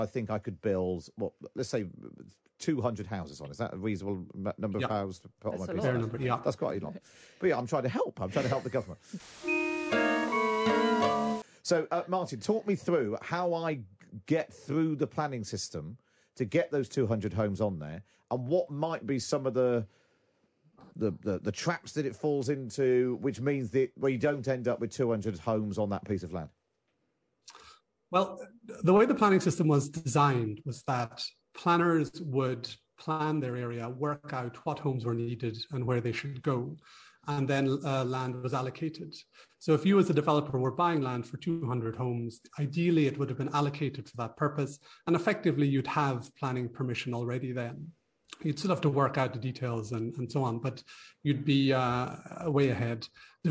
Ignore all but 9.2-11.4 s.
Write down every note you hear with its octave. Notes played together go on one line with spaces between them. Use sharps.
D#4 F4 D#7
A#3 D#4 C#5 E5 F5
A3 B5 C#6 C#7
A#3 D4
D2 C#5 D5 F5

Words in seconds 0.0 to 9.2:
I think I could build what let's say two hundred houses on. Is that a reasonable number of houses to put That's on my piece? Number, yeah, that's quite a lot. But yeah, I'm trying to help. I'm trying to help the government.